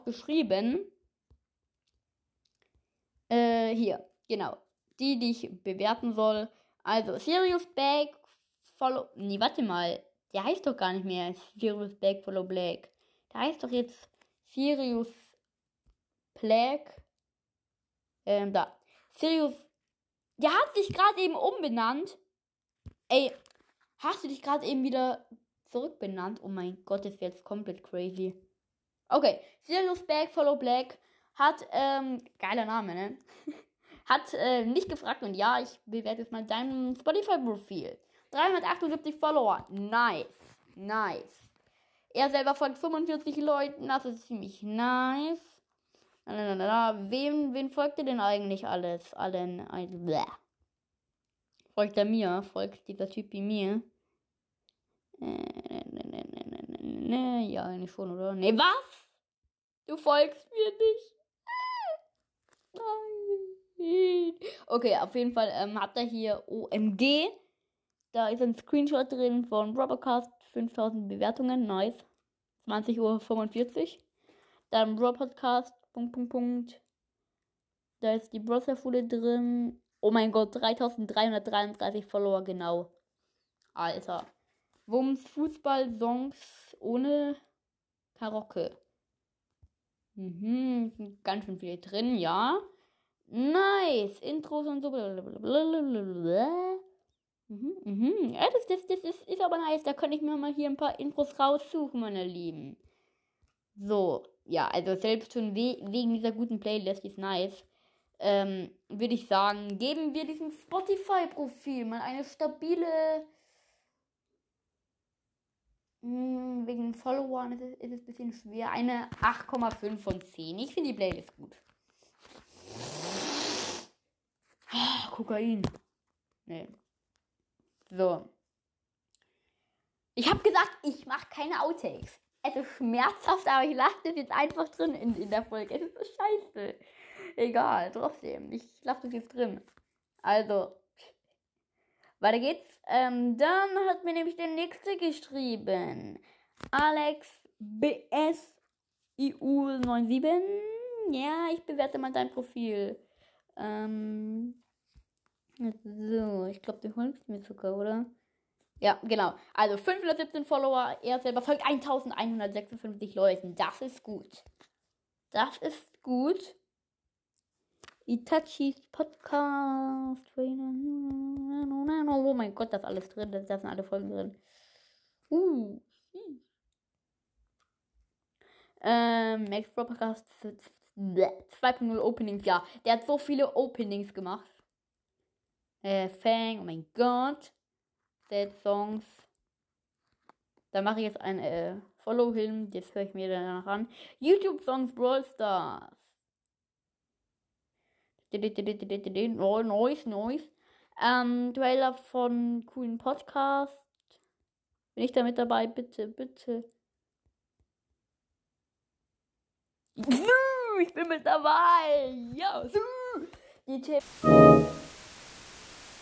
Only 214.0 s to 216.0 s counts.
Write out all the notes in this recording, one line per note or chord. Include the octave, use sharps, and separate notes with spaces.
D#2 C#3 E3 D#5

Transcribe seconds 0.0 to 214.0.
geschrieben. Äh, hier, genau. Die, die ich bewerten soll. Also, Sirius Bag, Follow. Nee, warte mal. Der heißt doch gar nicht mehr Sirius Bag, Follow Black. Der heißt doch jetzt Sirius Plague. Ähm, da. Sirius. Der hat sich gerade eben umbenannt. Ey, hast du dich gerade eben wieder zurückbenannt? Oh mein Gott, das ist jetzt komplett crazy. Okay, Sirius Black, Follow Black hat, ähm, geiler Name, ne? hat äh, nicht gefragt und ja, ich bewerte jetzt mal dein Spotify-Profil. 378 Follower. Nice. Nice. Er selber folgt 45 Leuten, das ist ziemlich nice. Wem, wen folgt er denn eigentlich alles? Allen, bläh. Folgt er mir? Folgt dieser Typ wie mir? Äh, Ne, ja, eigentlich schon, oder? Ne, was? Du folgst mir nicht. Nein. Okay, auf jeden Fall ähm, hat er hier OMG. Da ist ein Screenshot drin von Robocast. 5000 Bewertungen. Nice. 20.45 Uhr. Dann Robocast. Punkt, Punkt, Punkt. Da ist die Browserfule drin. Oh mein Gott, 3333 Follower, genau. Alter. Wumms Fußball-Songs ohne Karaoke. Mhm, ganz schön viele drin, ja. Nice. Intros und so. Blablabla. Mhm, mhm. Ja, das, das, das ist, ist aber nice. Da kann ich mir mal hier ein paar Intros raussuchen, meine Lieben. So, ja, also selbst schon we wegen dieser guten Playlist, die ist nice, ähm, würde ich sagen, geben wir diesem Spotify-Profil mal eine stabile hm, wegen den Followern ist es, ist es ein bisschen schwer. Eine 8,5 von 10. Ich finde die Playlist gut. Oh, Kokain. Nee. So. Ich habe gesagt, ich mache keine Outtakes. Es ist schmerzhaft, aber ich lasse das jetzt einfach drin in, in der Folge. Es ist so scheiße. Egal, trotzdem. Ich lasse das jetzt drin. Also, weiter geht's. Ähm, dann hat mir nämlich der nächste geschrieben. Alex BS IU97. Ja, ich bewerte mal dein Profil. Ähm, so, ich glaube, du holst mir sogar, oder? Ja, genau. Also 517 Follower, er selber folgt 1156 Leuten. Das ist gut. Das ist gut. Itachis Podcast. Oh mein Gott, da ist alles drin. Da sind alle Folgen drin. Uh. Ähm, Max Podcast 2.0 Openings, ja. Der hat so viele Openings gemacht. Äh, Fang, oh mein Gott. Dead Songs. Da mache ich jetzt ein äh, Follow-Film. Das höre ich mir danach an. YouTube Songs Brawl Stars. Neues, neues. Ähm, Trailer von coolen Podcast. Bin ich da mit dabei? Bitte, bitte. Ich bin mit dabei. Ja. DJ